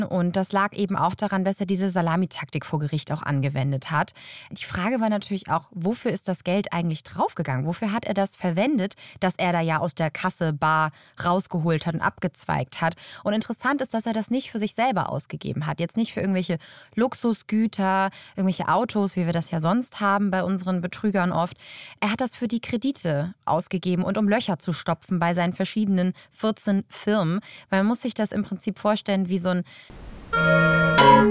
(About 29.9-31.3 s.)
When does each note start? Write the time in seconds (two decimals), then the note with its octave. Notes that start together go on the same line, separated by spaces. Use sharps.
30.33 E3 A#4 C#5 D#5
30.98 C#3 A3 C#4 G#4 C5 B5 E6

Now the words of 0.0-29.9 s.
Und das lag eben auch daran, dass er diese Salamitaktik vor Gericht auch angewendet hat. Die Frage war natürlich auch, wofür ist das Geld eigentlich draufgegangen? Wofür hat er das verwendet, dass er da ja aus der Kasse bar rausgeholt hat und abgezweigt hat? Und interessant ist, dass er das nicht für sich selber ausgegeben hat. Jetzt nicht für irgendwelche Luxusgüter, irgendwelche Autos, wie wir das ja sonst haben bei unseren Betrügern oft. Er hat das für die Kredite ausgegeben und um Löcher zu stopfen bei seinen verschiedenen 14 Firmen. Weil man muss sich das im Prinzip vorstellen wie so ein